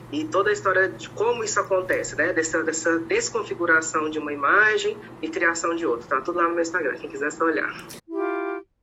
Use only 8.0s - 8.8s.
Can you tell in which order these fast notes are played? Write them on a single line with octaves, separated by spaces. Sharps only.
E4 G4 F4